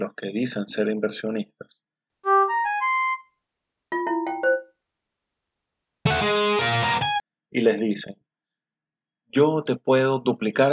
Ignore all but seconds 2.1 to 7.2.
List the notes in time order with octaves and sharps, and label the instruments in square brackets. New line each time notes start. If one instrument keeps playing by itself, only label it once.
[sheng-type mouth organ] G4
A#5
G#5
C6
[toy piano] F4
E4
G5
C5
[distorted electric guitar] A3 F#5
G#3
F4 A#4
B3 A#4
G#5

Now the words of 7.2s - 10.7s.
y les dicen, yo te puedo duplicar